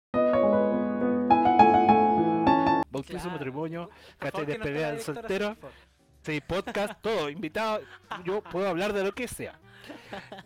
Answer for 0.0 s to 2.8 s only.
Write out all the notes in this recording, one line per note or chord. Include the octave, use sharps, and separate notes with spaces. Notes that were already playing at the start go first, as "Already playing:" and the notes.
B3 D#5
C#5
G#3
B4
B3
B3
E4 G#5
F#5
A3 G#5
F#5
A3 G#5
E3
C#4 A5
A5